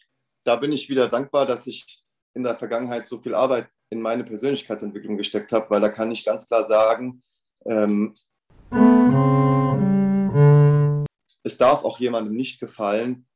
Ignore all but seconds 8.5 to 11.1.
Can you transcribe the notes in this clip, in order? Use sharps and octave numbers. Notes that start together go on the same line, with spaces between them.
A3 B3
C#3 C4
G3
D3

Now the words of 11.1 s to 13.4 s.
es darf auch jemandem nicht gefallen.